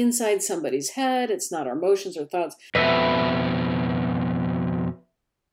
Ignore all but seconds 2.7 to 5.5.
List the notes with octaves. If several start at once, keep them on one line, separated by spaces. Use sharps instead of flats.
F2 B2 B4 E5